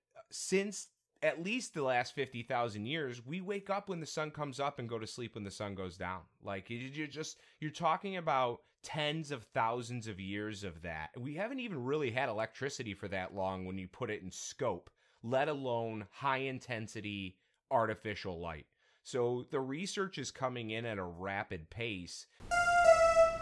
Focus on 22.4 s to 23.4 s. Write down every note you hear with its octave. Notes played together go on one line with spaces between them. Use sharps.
F5
E5